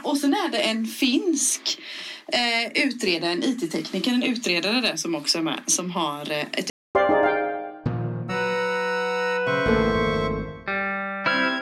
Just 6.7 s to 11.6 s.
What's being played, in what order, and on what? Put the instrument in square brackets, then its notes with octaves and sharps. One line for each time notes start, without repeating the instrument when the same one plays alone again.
[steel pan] G4 C5 D5 F5 C6
D#4 G#4 D5
F5 G5
[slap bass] A#2 D#3 F3
[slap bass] F#3 [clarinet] B4 [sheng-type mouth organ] F#5 A#5 E6
[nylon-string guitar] C#3 [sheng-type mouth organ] C5 E5 C#6
[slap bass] A1 F#2 D3 [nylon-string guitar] A3 A#3 A4
[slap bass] G#1 F2
[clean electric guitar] G3
[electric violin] C4 G#6 [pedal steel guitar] E4 C5 F6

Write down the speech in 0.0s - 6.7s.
Och sen är det en finsk eh, utredare, en IT-tekniker, en utredare där som också är med, som har eh, ett